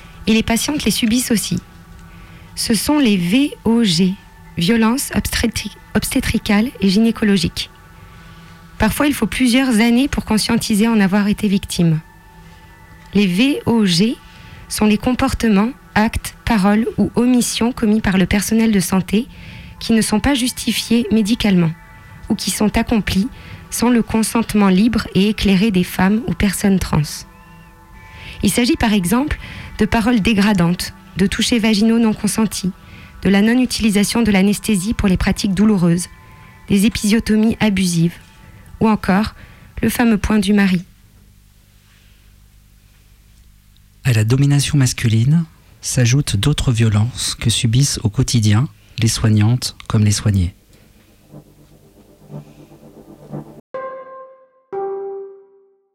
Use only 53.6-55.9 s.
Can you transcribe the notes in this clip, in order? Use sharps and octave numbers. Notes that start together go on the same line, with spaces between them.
C5
G4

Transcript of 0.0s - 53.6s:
et les patientes les subissent aussi. Ce sont les VOG, violences obstétri- obstétricales et gynécologiques. Parfois, il faut plusieurs années pour conscientiser en avoir été victime. Les VOG sont les comportements, actes, paroles ou omissions commis par le personnel de santé qui ne sont pas justifiés médicalement ou qui sont accomplis sans le consentement libre et éclairé des femmes ou personnes trans. Il s'agit par exemple de paroles dégradantes, de touchés vaginaux non consentis, de la non-utilisation de l'anesthésie pour les pratiques douloureuses, des épisiotomies abusives, ou encore le fameux point du mari. À la domination masculine s'ajoutent d'autres violences que subissent au quotidien les soignantes comme les soignés.